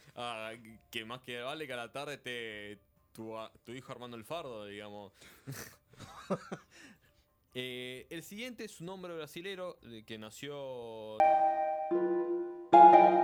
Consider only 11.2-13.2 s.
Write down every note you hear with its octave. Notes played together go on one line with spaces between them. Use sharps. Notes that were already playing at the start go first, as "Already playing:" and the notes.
Already playing: D#5 G5
F4 B4
F4 B4 F5 G#5
D#5 G5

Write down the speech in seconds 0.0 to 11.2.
Ah, que más que vale que a la tarde te tu, a- tu hijo armando el fardo, digamos. Eh, el siguiente es un hombre brasilero que nació